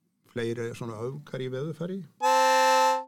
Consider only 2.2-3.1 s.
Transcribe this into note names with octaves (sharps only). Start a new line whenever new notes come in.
C4 A5